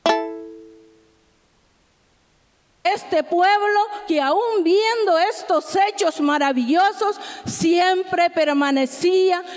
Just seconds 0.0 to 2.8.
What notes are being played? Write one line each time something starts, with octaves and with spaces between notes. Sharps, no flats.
E4 A4